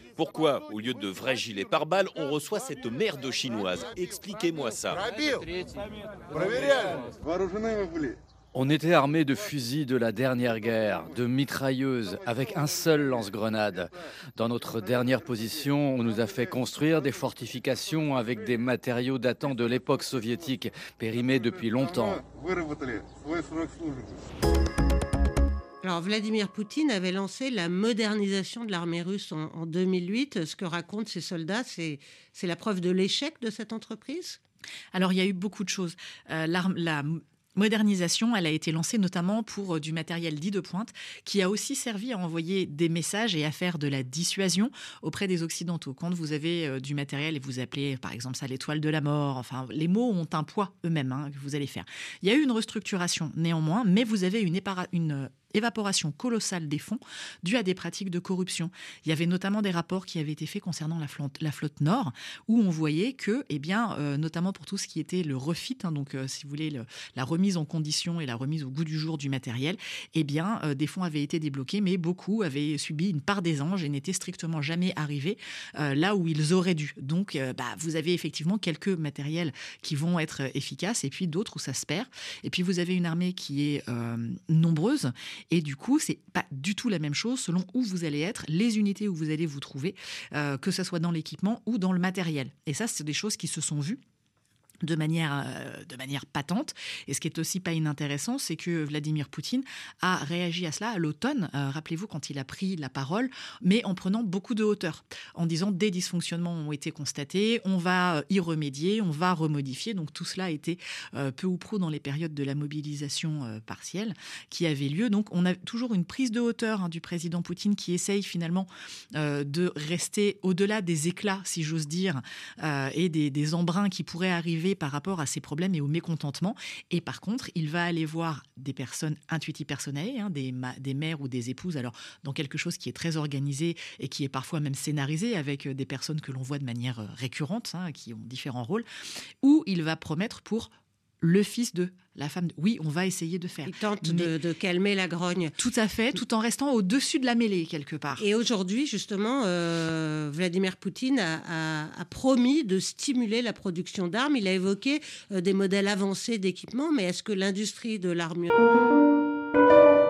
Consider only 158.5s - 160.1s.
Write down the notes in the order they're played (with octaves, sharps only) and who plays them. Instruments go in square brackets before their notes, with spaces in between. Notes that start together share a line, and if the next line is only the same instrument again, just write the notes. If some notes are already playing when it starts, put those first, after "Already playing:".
Already playing: [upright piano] A#4
[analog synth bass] A#3
B3
D4
[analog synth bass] D4 [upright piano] B4
[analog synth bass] D#4 [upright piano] D5
[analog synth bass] D4